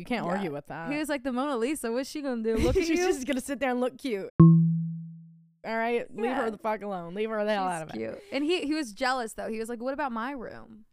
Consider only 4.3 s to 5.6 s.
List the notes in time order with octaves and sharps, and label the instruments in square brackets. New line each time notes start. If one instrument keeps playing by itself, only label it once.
[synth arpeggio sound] E3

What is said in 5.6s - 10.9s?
All right, leave Yeah. her the fuck alone. Leave her the hell She's out of it. cute. And he, he was jealous though. He was like, What about my room?